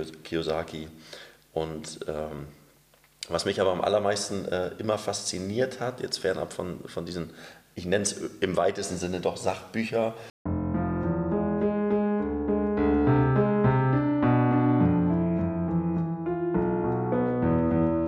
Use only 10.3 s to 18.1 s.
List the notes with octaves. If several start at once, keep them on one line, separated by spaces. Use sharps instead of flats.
F1
F3
E2
G#3
G#3
G#3
D2
G#3
D2
C3
G#3
C3
D4
B2
D4
F2
E4
F2
E3
E3
F4
B1
B2
B3
E2
E2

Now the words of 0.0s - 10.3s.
Kiyosaki. Und ähm, was mich aber am allermeisten äh, immer fasziniert hat, jetzt fernab von, von diesen, ich nenne es im weitesten Sinne doch Sachbücher,